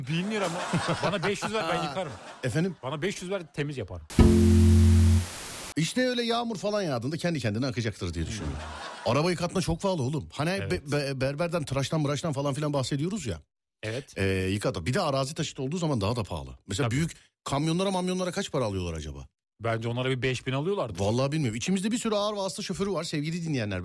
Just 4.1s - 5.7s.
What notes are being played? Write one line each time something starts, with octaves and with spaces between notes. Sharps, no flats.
F2 A3